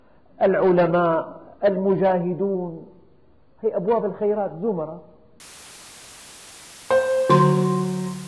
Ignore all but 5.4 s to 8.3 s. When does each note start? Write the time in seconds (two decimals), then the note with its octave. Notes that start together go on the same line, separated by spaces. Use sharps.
6.91 C5
7.30 D3 F#3 C6